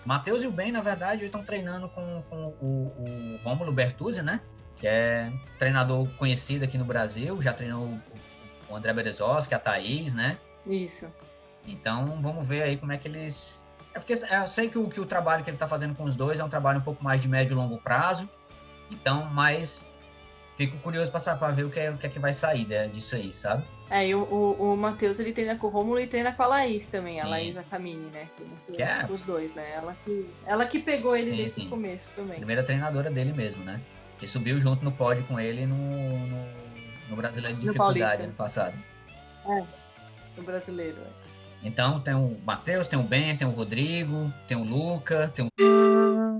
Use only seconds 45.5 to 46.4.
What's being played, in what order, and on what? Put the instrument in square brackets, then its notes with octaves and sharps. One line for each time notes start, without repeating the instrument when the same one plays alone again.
[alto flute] A3 [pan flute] G4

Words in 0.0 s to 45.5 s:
Matheus e o Ben, na verdade, estão treinando com, com o, o Rômulo Bertuzzi, né? Que é treinador conhecido aqui no Brasil, já treinou o André Berezowski, a Thaís, né? Isso. Então, vamos ver aí como é que eles... É porque eu sei que o, que o trabalho que ele está fazendo com os dois é um trabalho um pouco mais de médio e longo prazo. Então, mas fico curioso para ver o que, é, o que é que vai sair né, disso aí, sabe? É, e o, o, o Matheus ele treina com o Romulo e treina com a Laís também, a Laís Camini, né? Que, que é? Os dois, né? Ela que, ela que pegou ele sim, desde o começo também. Primeira treinadora dele mesmo, né? Que subiu junto no pódio com ele no, no, no Brasileiro de Dificuldade ano passado. É, no Brasileiro, é. Então tem o Matheus, tem o Ben, tem o Rodrigo, tem o Luca, tem o